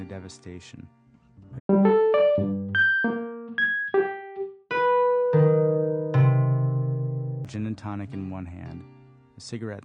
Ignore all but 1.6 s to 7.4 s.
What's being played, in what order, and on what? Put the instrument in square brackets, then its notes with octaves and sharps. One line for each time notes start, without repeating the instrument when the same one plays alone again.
[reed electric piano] G3
A4
D5
G2
G6
A#3
G#6
G4
[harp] B4
D#3
C3